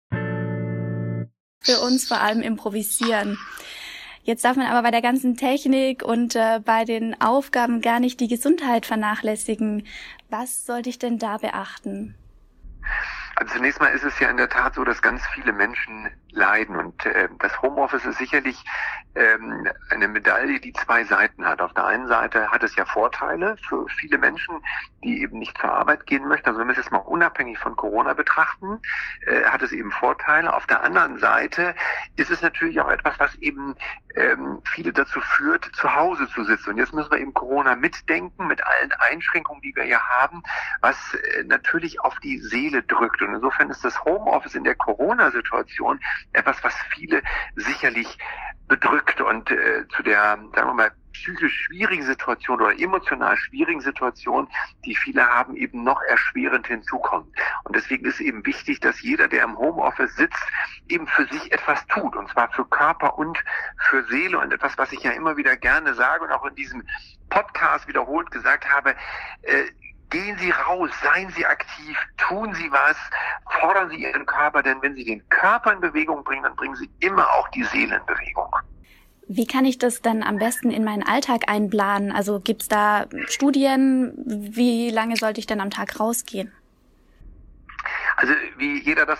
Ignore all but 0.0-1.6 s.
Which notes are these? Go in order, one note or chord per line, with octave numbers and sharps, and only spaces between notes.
A#2 F3 F#3 D4 A4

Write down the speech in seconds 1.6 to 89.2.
für uns vor allem improvisieren. Jetzt darf man aber bei der ganzen Technik und äh, bei den Aufgaben gar nicht die Gesundheit vernachlässigen. Was sollte ich denn da beachten? Also zunächst mal ist es ja in der Tat so, dass ganz viele Menschen leiden und äh, das Homeoffice ist sicherlich ähm, eine Medaille, die zwei Seiten hat. Auf der einen Seite hat es ja Vorteile für viele Menschen, die eben nicht zur Arbeit gehen möchten. Also wenn wir es jetzt mal unabhängig von Corona betrachten, äh, hat es eben Vorteile. Auf der anderen Seite ist es natürlich auch etwas, was eben ähm, viele dazu führt, zu Hause zu sitzen. Und jetzt müssen wir eben Corona mitdenken, mit allen Einschränkungen, die wir ja haben, was äh, natürlich auf die Seele drückt. Und insofern ist das Homeoffice in der Corona-Situation etwas, was viele sicherlich bedrückt und äh, zu der, sagen wir mal, psychisch schwierigen Situation oder emotional schwierigen Situation, die viele haben, eben noch erschwerend hinzukommt. Und deswegen ist eben wichtig, dass jeder, der im Homeoffice sitzt, eben für sich etwas tut. Und zwar für Körper und für Seele. Und etwas, was ich ja immer wieder gerne sage und auch in diesem Podcast wiederholt gesagt habe, äh, Gehen Sie raus, seien Sie aktiv, tun Sie was, fordern Sie Ihren Körper, denn wenn Sie den Körper in Bewegung bringen, dann bringen Sie immer auch die Seele in Bewegung. Wie kann ich das dann am besten in meinen Alltag einplanen? Also gibt's da Studien? Wie lange sollte ich denn am Tag rausgehen? Also wie jeder das